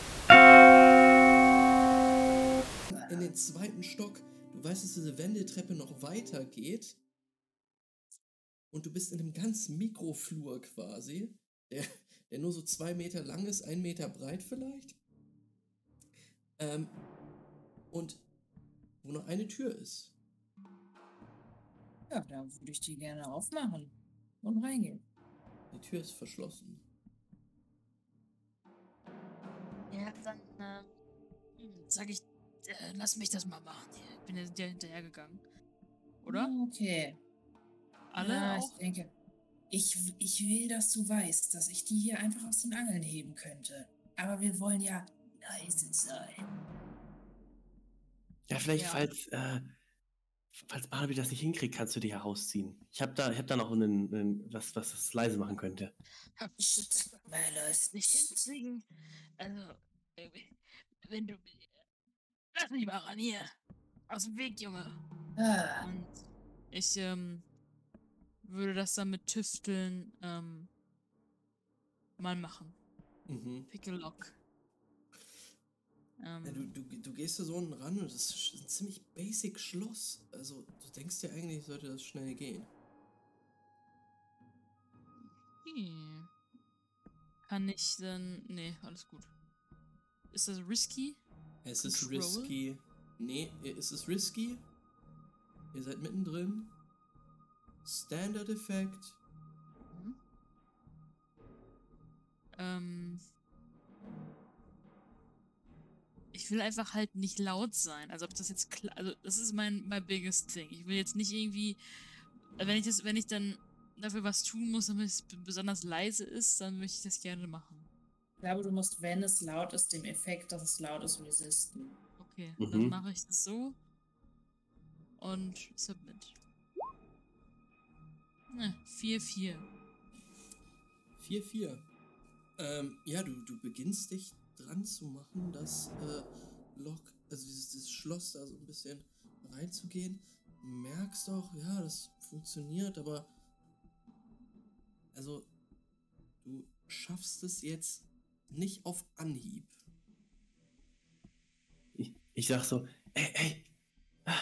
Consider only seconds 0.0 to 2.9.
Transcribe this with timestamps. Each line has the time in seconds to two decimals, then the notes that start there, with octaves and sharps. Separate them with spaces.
0.30 C4 F#4 F5